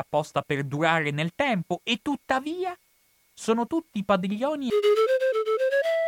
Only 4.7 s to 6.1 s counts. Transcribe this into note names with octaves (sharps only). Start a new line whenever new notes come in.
G#4
G#4
A4
C5
C5
A4
A4
C5
C#5
E5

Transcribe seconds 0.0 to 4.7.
apposta per durare nel tempo, e tuttavia sono tutti padiglioni